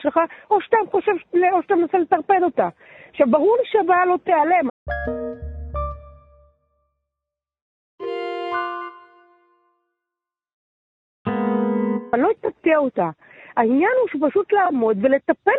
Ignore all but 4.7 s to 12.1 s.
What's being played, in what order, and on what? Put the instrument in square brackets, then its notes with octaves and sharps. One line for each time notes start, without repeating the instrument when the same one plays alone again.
[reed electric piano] C#2 D5 F5 G#6
B3 A#4 D#5
D2
C#2 D5 D6
[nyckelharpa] F4 F5 [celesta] G4 A#4
[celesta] C6 D6 F#6
[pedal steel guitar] G#3 A#3 B3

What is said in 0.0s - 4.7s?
שלך, או שאתה חושב, או שאתה מנסה לטרפד אותה. עכשיו, ברור לי שהבעיה לא תיעלם,